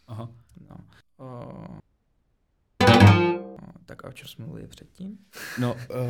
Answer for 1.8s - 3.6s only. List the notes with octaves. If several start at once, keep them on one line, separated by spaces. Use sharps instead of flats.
B3
A#2
B3
G#2
F3